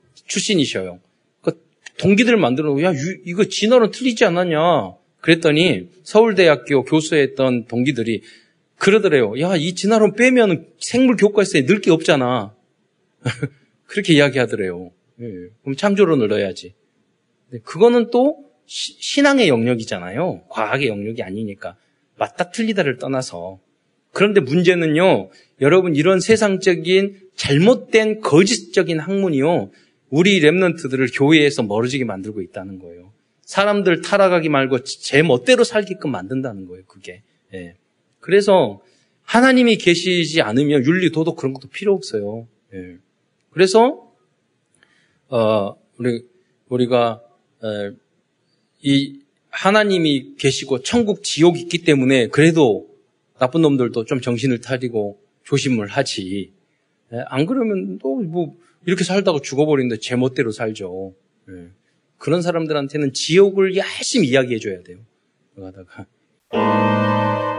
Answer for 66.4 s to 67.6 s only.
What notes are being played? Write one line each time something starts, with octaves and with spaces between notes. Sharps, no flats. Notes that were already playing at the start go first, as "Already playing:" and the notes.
A2 G#3 A#3 D#4 B4 C5 D5 A5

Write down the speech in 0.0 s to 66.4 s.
출신이셔요. 그 동기들 만들어 놓고, 야, 유, 이거 진화론 틀리지 않았냐. 그랬더니 서울대학교 교수했던 동기들이 그러더래요. 야, 이 진화론 빼면 생물 교과서에 늘게 없잖아. 그렇게 이야기하더래요. 예, 그럼 창조론을 넣어야지. 그거는 또 시, 신앙의 영역이잖아요. 과학의 영역이 아니니까. 맞다 틀리다를 떠나서. 그런데 문제는요, 여러분 이런 세상적인 잘못된 거짓적인 학문이요, 우리 랩런트들을 교회에서 멀어지게 만들고 있다는 거예요. 사람들 타락하기 말고 제 멋대로 살게끔 만든다는 거예요, 그게. 예. 그래서 하나님이 계시지 않으면 윤리, 도덕 그런 것도 필요 없어요. 예. 그래서 어, 우리 우리가 에, 이 하나님이 계시고 천국 지옥 있기 때문에 그래도 나쁜 놈들도 좀 정신을 차리고 조심을 하지. 에, 안 그러면 또뭐 이렇게 살다가 죽어버리는데 제멋대로 살죠. 예. 그런 사람들한테는 지옥을 열심히 이야기해줘야 돼요. 가다가